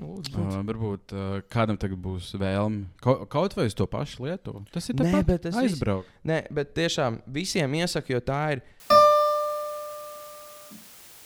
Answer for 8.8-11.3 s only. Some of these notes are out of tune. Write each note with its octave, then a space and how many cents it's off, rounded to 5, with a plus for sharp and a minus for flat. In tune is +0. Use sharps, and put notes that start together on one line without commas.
D5 +25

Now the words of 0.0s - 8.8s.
nu, lūdzu. Uh, lūdzu. varbūt uh, kādam tagad būs vēlme kaut, vai uz to pašu Lietuvu. Tas ir Nē, tāpat aizbraukt. Nē, bet tiešām visiem iesaku, jo tā ir.